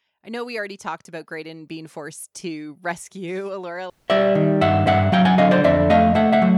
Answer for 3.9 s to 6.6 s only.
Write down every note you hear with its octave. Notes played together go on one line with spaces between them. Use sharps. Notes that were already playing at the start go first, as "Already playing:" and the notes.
G3 D5 E5
D#3
G2 E5 F#5
G2 E5 F#5
F#3 F5 G5
F#5 G#5
D3 D#5 F5
C5 D5
F2 D5 E5
A3 D#5 F5
A3 E5 F#5
E5 F#5
F#3